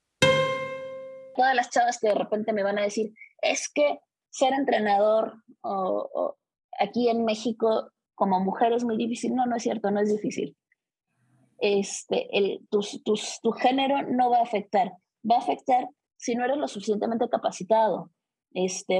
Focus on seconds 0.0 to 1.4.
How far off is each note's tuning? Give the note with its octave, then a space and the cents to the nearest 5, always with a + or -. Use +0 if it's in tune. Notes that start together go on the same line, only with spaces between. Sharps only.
C5 +15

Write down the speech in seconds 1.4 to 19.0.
todas las chavas que de repente me van a decir, es que ser entrenador o aquí en México como mujer es muy difícil. No, no es cierto, no es difícil este, el, tu género no va a afectar. Va a afectar si no eres lo suficientemente capacitado. Este,